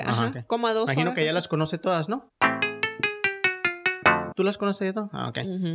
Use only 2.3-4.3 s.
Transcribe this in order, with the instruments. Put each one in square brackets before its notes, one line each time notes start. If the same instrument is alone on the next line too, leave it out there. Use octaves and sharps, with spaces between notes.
[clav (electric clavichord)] A2 E3 A3 C4 G4
G#4
A4
G#4
G4
F#4
F4
F#4
F2 D3 F3 A3 F#4